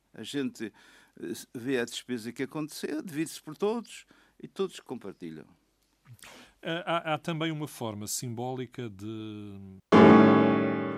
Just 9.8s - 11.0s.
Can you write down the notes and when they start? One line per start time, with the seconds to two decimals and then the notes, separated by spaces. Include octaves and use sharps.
9.92 F#2 A2 D#3 G3 A3 C#4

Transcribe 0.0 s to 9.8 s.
A gente uh, vê a despesa que aconteceu, divide-se por todos e todos compartilham. Há, há, também uma forma simbólica de,